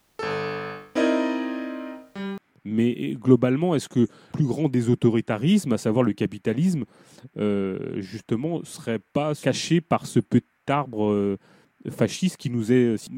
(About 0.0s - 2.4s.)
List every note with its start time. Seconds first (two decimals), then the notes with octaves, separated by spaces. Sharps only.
0.19 G1 A4
0.95 C4 D#4 E4 A#4 D5 D#5
2.15 G3